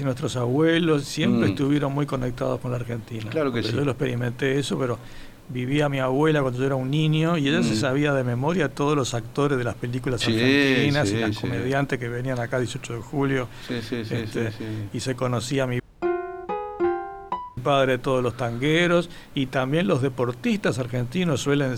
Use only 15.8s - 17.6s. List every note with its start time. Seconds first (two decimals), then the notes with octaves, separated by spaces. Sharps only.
16.02 F4 F#4
16.49 G#4 B4
16.80 F4 G4
17.32 B5